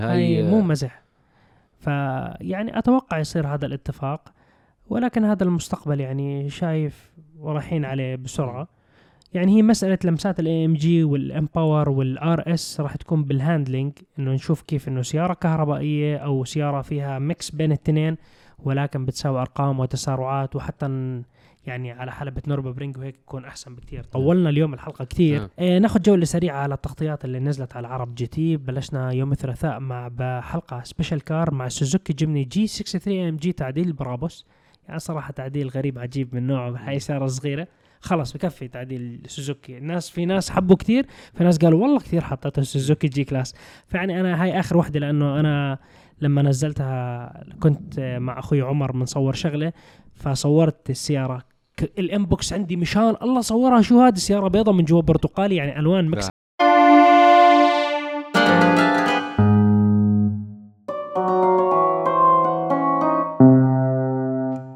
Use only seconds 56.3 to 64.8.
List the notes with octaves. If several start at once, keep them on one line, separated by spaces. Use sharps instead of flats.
D4 F4
G#3 A#3 D4 D5 F#5 C6
G2 F3
G#4 B4 F5
E5 F5 A5
G4 G#4
B3 B4 C5
G#2
D5
F#3
A#5
F5
C#5
E3
C5
F#5
C#4
D#4
C3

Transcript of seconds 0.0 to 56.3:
هاي, هاي مو مزح. فيعني أتوقع يصير هذا الاتفاق ولكن هذا المستقبل يعني شايف ورايحين عليه بسرعة. يعني هي مسألة لمسات ال AMG وال M Power وال RS راح تكون بال handling إنه نشوف كيف إنه سيارة كهربائية أو سيارة فيها mix بين الاثنين ولكن بتساوي أرقام وتسارعات وحتى يعني على حلبة نوربرينج وهيك يكون أحسن بكثير طولنا اليوم الحلقة كثير نعم. إيه ناخذ جوله سريعه على التغطيات اللي نزلت على عرب جي تي. بلشنا يوم الثلاثاء مع بحلقة special car مع سوزوكي جيمني جي 63 ام جي تعديل برابوس. يعني صراحة تعديل غريب عجيب من نوعه هاي سيارة صغيرة. خلص بكفي تعديل سوزوكي الناس في ناس حبوا كثير في ناس قالوا والله كثير حطيته سوزوكي G Class فيعني أنا هاي آخر وحدة لأنه أنا لما نزلتها كنت مع أخوي عمر بنصور شغلة فصورت السيارة ال inbox عندي مشان. الله صورها شو هذه السياره بيضة من جوا برتقالي يعني ألوان mix